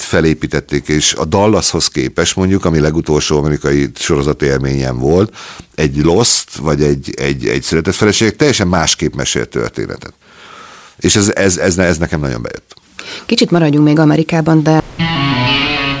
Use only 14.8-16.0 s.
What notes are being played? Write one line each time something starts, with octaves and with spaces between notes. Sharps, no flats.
E3
C#3
B2
C#3
D3
C#3